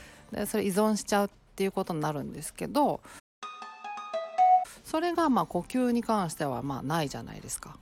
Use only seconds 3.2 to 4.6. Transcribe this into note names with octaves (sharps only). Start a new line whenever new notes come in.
D#6
A5
G#5
D#6
E5
F#5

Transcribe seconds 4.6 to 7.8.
それがまあ呼吸に関してはまあないじゃないですか。